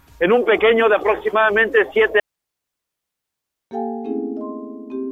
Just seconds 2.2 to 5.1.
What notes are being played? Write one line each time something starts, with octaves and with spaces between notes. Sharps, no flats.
A#3 G4 A4 F5 G5 G#5
A3 C4 C#4 E4 G#4
D#5 C6
C4 G4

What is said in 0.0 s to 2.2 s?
en un pequeño de aproximadamente siete